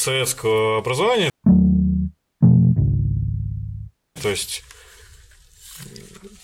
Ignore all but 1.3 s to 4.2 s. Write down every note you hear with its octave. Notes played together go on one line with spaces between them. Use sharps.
D#2 F#3 A3
F1 B2 F3 A3
G#1 C#2